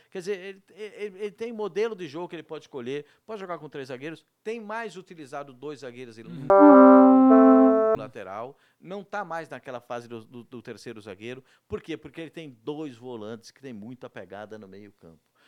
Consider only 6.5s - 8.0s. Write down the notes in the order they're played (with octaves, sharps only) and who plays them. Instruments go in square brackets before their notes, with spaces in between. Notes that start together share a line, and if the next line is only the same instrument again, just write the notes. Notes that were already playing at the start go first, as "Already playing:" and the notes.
Already playing: [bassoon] G3
[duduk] D4
C4
[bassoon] A3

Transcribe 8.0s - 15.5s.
lateral, não está mais naquela fase do, do, do, terceiro zagueiro. Por quê? Porque ele tem dois volantes que tem muita pegada no meio campo.